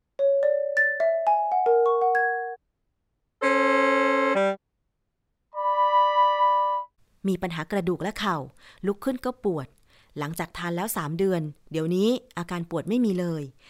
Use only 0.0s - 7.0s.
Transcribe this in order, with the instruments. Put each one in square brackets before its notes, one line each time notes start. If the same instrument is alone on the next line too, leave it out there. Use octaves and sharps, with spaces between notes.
[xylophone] C#5
D5
A6
E5
G#5
F#5
A#4
C#6
F#5
G#6
[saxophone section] C#4 A4 C5
G3
[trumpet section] D5 B5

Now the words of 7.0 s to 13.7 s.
มีปัญหากระดูกและเข่าลุกขึ้นก็ปวด หลังจากทานแล้ว 3 เดือน เดี๋ยวนี้อาการปวดไม่มีเลย